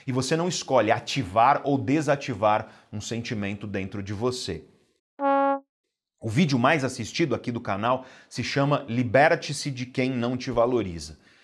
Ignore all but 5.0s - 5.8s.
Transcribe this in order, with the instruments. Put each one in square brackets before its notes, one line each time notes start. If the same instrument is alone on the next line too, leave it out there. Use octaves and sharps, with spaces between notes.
[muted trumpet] C#4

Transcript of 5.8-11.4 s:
O vídeo mais assistido aqui do canal se chama Liberte-se de quem não te valoriza.